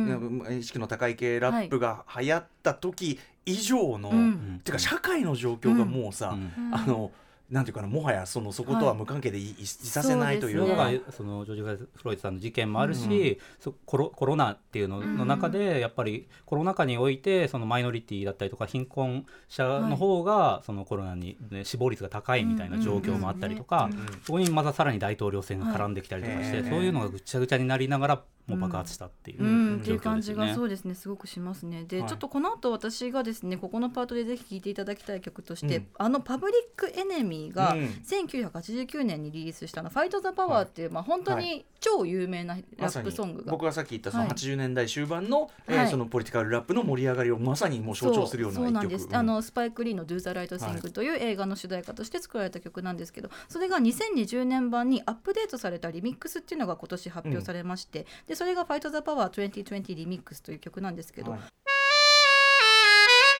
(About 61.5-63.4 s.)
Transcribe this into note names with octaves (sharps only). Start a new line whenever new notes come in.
C#5
D5
C#5
A4
G#4
B4
C#5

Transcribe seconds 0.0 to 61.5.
意識の高い系ラップが流行った時以上の、うん。ていうか社会の状況がもうさ、うん。あのなんていうかなもはやそのそことは無関係でい,、い、させないという。かそねがそのジョージ・フロイドさんの事件もあるし、そコロコロナっていうのの中でやっぱりコロナ禍においてそのマイノリティだったりとか貧困者の方がそのコロナに、ね、死亡率が高いみたいな状況もあったりとか、うん。うん。うん。そこにまたさらに大統領選が絡んできたりとかして、はいそういうのがぐちゃぐちゃになりながらもう爆発したっていううん、うんっていう感じがそううですねすごくしますね。で、はい。ちょっとこの後私がですねここのパートでぜひ聴いていただきたい曲として、うん。あのパブリックエネミーがうん。1989年にリリースしたの「ファイト・ザ・パワー」っていう、まあ本当に超有名なラップソングが、僕がさっき言ったそのはい。80年代終盤の、えーはい。そのポリティカルラップの盛り上がりをまさにもう象徴するようなそうそうなんです、あのスパイク・リーの「Do the Right Thing」という映画の主題歌として作られた曲なんですけどそれが2020年版にアップデートされたリミックスっていうのが今年発表されまして、でそれが「ファイト・ザ・パワー2020リミックス」という曲なんですけど、はい。